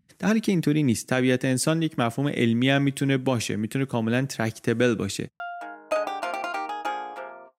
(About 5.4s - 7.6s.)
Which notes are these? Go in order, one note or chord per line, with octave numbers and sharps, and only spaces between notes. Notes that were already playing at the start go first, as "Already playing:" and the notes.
Already playing: F5
D#3 G#3
D3 G#3 D#5
G4
C3 F3 A#3 F4
G4
F4
D#3 A#3 G4
G#4
D3 F3 A#3 G#4
C3 F3 A#3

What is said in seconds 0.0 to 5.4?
در حالی که اینطوری نیست. طبیعت انسان یک مفهوم علمی هم می‌تونه باشه می‌تونه کاملا ترکتبل باشه.